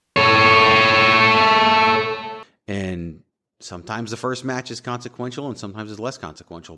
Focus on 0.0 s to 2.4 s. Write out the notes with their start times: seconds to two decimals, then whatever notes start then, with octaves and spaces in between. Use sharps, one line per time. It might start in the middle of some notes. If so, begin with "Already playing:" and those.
0.16 A4 C#5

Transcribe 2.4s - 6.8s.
and sometimes the first match is consequential, and sometimes it's less consequential.